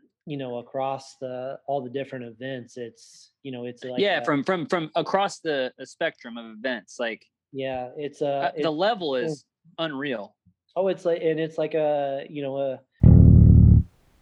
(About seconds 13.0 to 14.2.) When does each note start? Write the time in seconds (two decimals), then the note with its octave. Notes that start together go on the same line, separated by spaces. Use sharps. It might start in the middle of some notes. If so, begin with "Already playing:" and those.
13.04 D1 F2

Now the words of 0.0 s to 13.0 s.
you know across the all the different events it's you know it's like yeah a, from from from across the, the, spectrum of events like yeah it's a uh the level is unreal oh it's like and it's like a you know a